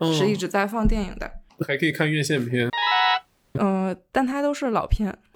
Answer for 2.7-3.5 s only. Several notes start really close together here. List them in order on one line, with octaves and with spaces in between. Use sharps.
A#5 G#5 B5 E6 F#5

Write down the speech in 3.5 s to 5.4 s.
呃，但它都是老片